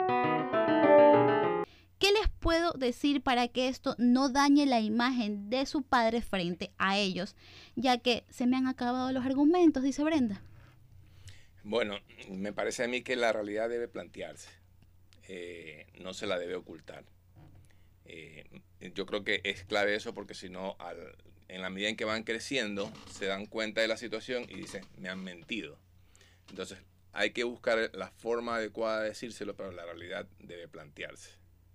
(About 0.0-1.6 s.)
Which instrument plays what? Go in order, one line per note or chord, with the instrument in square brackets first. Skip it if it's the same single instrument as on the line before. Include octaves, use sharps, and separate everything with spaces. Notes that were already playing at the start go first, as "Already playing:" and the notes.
Already playing: [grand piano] F#4
[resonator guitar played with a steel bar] B3
D#3
C4
[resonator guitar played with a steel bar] A3 [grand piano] E4
[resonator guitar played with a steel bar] A3 [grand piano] D#4
[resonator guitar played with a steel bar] D4 [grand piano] G4
[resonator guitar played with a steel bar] A#3
[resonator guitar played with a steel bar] B2 [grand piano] G#4
[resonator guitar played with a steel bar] A3
F3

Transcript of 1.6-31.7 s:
¿Qué les puedo decir para que esto no dañe la imagen de su padre frente a ellos? Ya que se me han acabado los argumentos, dice Brenda. Bueno, me parece a mí que la realidad debe plantearse, eh, no se la debe ocultar. Eh, yo creo que es clave eso porque si no, en la medida en que van creciendo, se dan cuenta de la situación y dicen, me han mentido. Entonces, hay que buscar la forma adecuada de decírselo, pero la realidad debe plantearse.